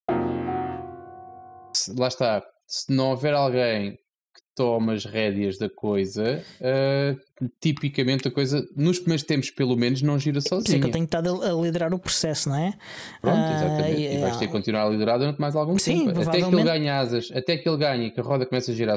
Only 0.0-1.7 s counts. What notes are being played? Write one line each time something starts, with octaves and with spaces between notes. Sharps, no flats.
F2 C3 F#3 A#3 D#4 F4 F5
F#4 F#5